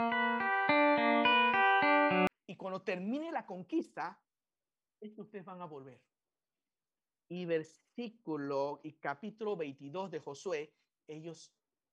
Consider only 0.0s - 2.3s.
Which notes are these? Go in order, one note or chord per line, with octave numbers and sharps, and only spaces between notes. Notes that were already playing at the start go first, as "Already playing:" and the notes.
Already playing: A#3
B4
G4
D4
A#3
B4
G4
D4
F#3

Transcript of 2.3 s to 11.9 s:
y cuando termine la conquista, ustedes van a volver. Y versículo y capítulo 22 de Josué, ellos